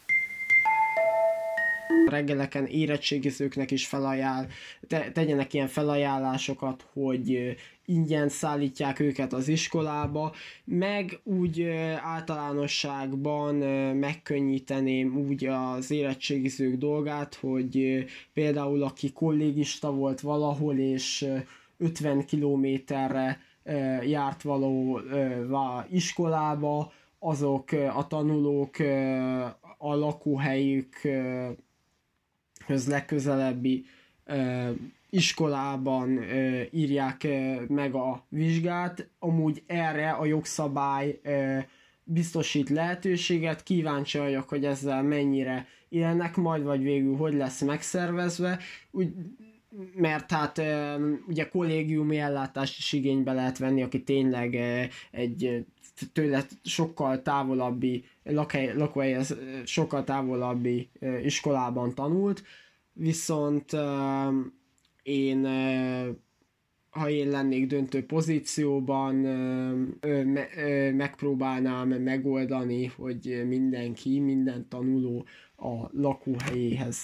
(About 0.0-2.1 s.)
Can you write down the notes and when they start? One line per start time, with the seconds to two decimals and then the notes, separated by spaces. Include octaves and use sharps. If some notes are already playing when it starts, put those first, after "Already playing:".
0.09 C7
0.50 C7
0.65 A5
0.97 E5
1.57 A#6
1.90 E4